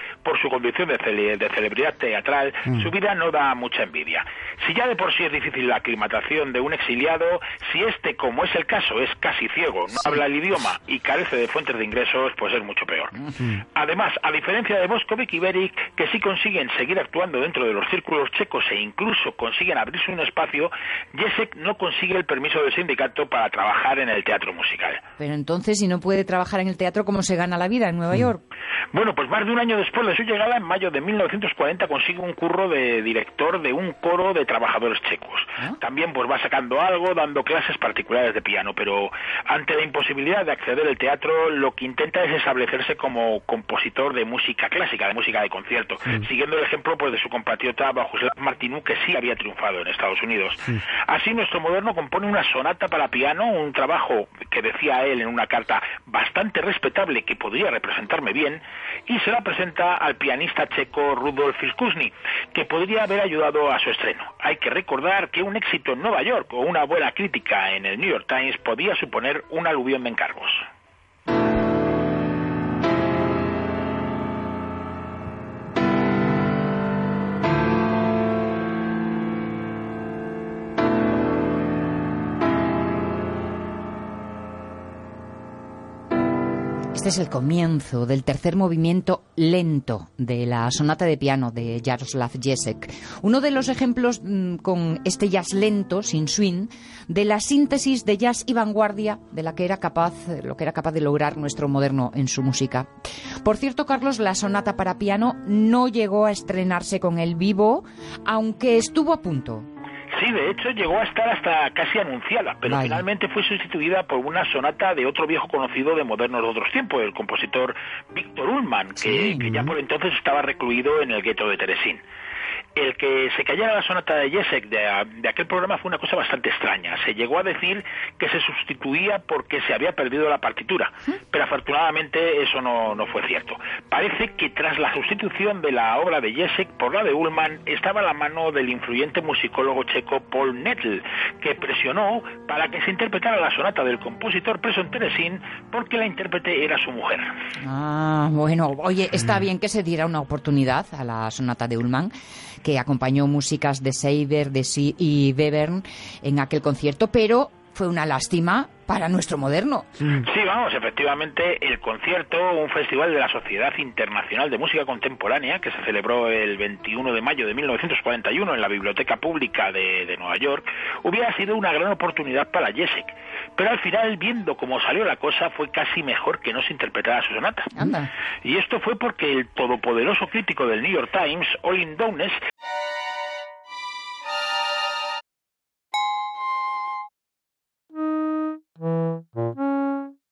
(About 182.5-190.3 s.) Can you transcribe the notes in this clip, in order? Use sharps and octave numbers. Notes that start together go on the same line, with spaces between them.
D5 F#5 A#5 B5
B5 D6
D5 G5 A5 A#5 D#6 F6
G#5 C6
C6
D#4
E3
A#2
C#4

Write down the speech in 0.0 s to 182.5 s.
por su condición de, de celebridad teatral, mm. su vida no da mucha envidia. Si ya de por sí es difícil la aclimatación de un exiliado, si este, como es el caso, es casi ciego, no habla el idioma y carece de fuentes de ingresos, pues es mucho peor. Además, a diferencia de Boskovic y Beric, que sí consiguen seguir actuando dentro de los círculos checos e incluso consiguen abrirse un espacio, Jesek no consigue el permiso del sindicato para trabajar en el teatro musical. Pero entonces, si no puede trabajar en el teatro, ¿cómo se gana la vida en Nueva mm. York? Bueno, pues más de un año después de su llegada, en mayo de 1940, consigue un curro de director de un coro de trabajadores checos. ¿Ah? También pues va sacando algo, dando clases particulares de piano, pero ante la imposibilidad de acceder al teatro, lo que intenta es establecerse como compositor de música clásica, de música de concierto, siguiendo el ejemplo pues de su compatriota Bajuslav Martinú, que sí había triunfado en Estados Unidos. Así, nuestro moderno compone una sonata para piano, un trabajo que decía él en una carta bastante respetable que podría representarme bien, y se la presenta al pianista checo Rudolf Fiskusny, que podría haber ayudado a su estreno. Hay que recordar que un éxito en Nueva York o una buena crítica en el New York Times podía suponer un aluvión de encargos. Este es el comienzo del tercer movimiento lento de la sonata de piano de Jaroslav Jesek. Uno de los ejemplos mm, con este jazz lento, sin swing, de la síntesis de jazz y vanguardia de la que era capaz, lo que era capaz de lograr nuestro moderno en su música. Por cierto, Carlos, la sonata para piano no llegó a estrenarse con el vivo, aunque estuvo a punto. Sí, de hecho llegó a estar hasta casi anunciada, pero finalmente fue sustituida por una sonata de otro viejo conocido de modernos de otros tiempos, el compositor Víctor Ullmann, que, ya por entonces estaba recluido en el gueto de Teresín. el que se cayera la sonata de Jesek de, aquel programa fue una cosa bastante extraña. Se llegó a decir que se sustituía porque se había perdido la partitura, pero afortunadamente eso no, no fue cierto. Parece que tras la sustitución de la obra de Jesek por la de Ullman estaba la mano del influyente musicólogo checo Paul Nettel, que presionó para que se interpretara la sonata del compositor preso en Teresín porque la intérprete era su mujer. Ah, bueno, oye, está bien que se diera una oportunidad a la sonata de Ullman que acompañó músicas de Seiber de y Webern en aquel concierto, pero fue una lástima para nuestro moderno. Sí, vamos, efectivamente, el concierto, un festival de la Sociedad Internacional de Música Contemporánea, que se celebró el 21 de mayo de 1941 en la Biblioteca Pública de, Nueva York, hubiera sido una gran oportunidad para Jessic. Pero al final, viendo cómo salió la cosa, fue casi mejor que no se interpretara su sonata. Y esto fue porque el todopoderoso crítico del New York Times, Olin Downes,